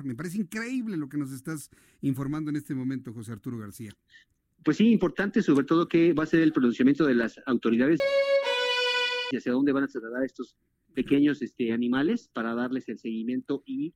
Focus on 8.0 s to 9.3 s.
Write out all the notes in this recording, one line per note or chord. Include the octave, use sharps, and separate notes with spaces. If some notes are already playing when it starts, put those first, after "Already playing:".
Already playing: C#5
B4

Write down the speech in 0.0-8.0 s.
Me parece increíble lo que nos estás informando en este momento, José Arturo García. Pues sí, importante sobre todo que va a ser el pronunciamiento de las autoridades